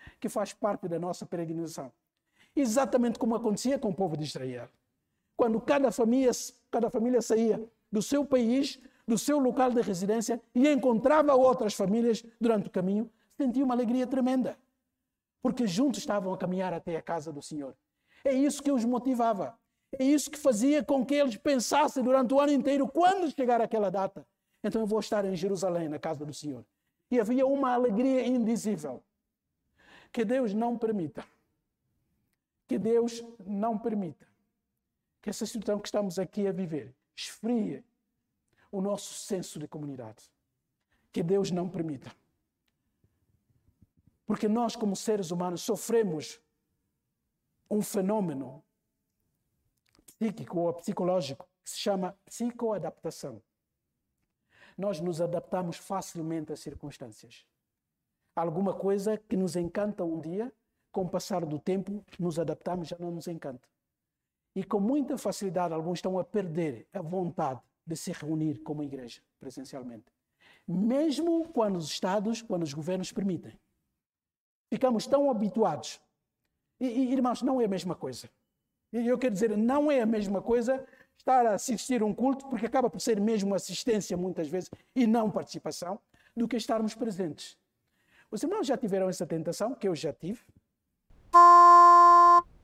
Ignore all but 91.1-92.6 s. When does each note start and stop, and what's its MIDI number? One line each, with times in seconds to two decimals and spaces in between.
91.34 92.38 65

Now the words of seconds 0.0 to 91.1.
que faz parte da nossa peregrinação. Exatamente como acontecia com o povo de Israel. Quando cada família, cada família saía do seu país, do seu local de residência e encontrava outras famílias durante o caminho, sentia uma alegria tremenda porque juntos estavam a caminhar até a casa do Senhor. É isso que os motivava. É isso que fazia com que eles pensassem durante o ano inteiro, quando chegar aquela data, então eu vou estar em Jerusalém, na casa do Senhor. E havia uma alegria indizível. Que Deus não permita. Que Deus não permita que essa situação que estamos aqui a viver esfrie o nosso senso de comunidade. Que Deus não permita. Porque nós, como seres humanos, sofremos um fenômeno psíquico ou psicológico que se chama psicoadaptação. Nós nos adaptamos facilmente às circunstâncias. Alguma coisa que nos encanta um dia, com o passar do tempo, nos adaptamos, já não nos encanta. E com muita facilidade, alguns estão a perder a vontade de se reunir como igreja presencialmente. Mesmo quando os Estados, quando os governos permitem. Ficamos tão habituados. E, e, irmãos, não é a mesma coisa. E eu quero dizer, não é a mesma coisa estar a assistir um culto, porque acaba por ser mesmo assistência muitas vezes e não participação, do que estarmos presentes. Os irmãos já tiveram essa tentação, que eu já tive,